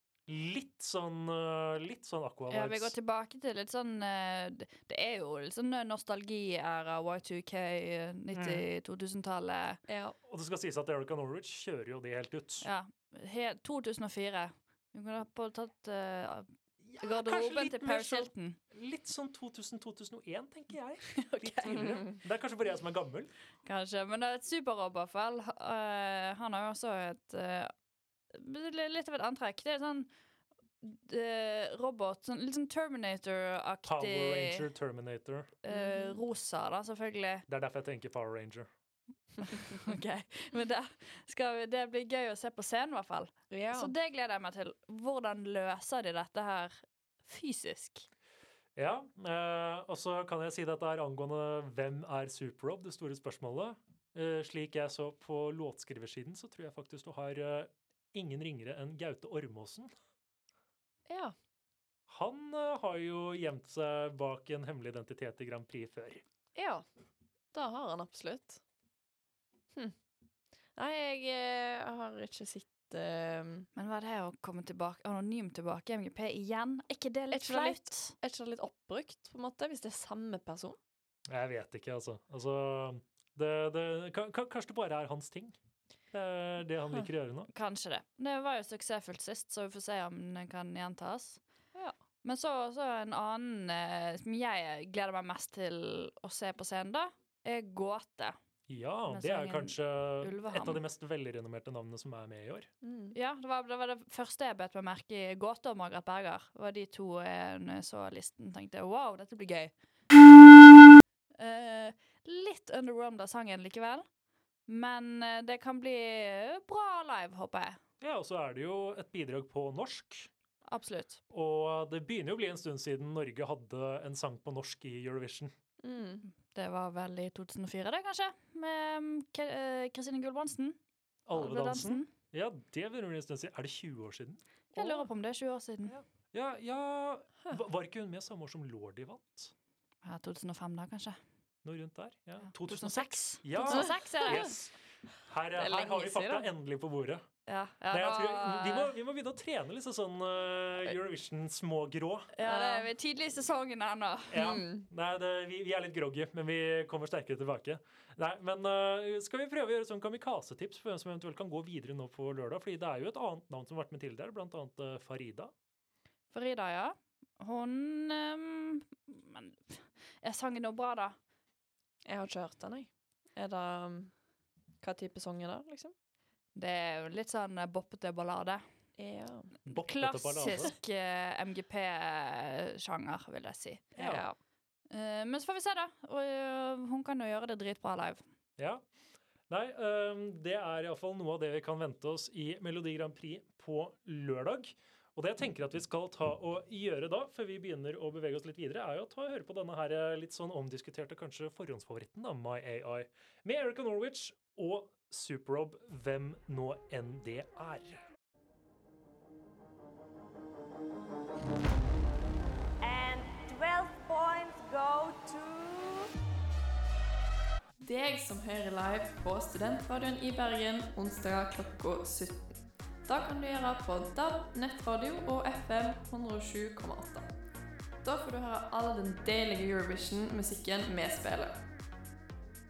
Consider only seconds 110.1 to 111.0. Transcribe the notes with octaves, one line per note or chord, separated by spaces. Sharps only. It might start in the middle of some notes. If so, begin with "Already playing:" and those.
D4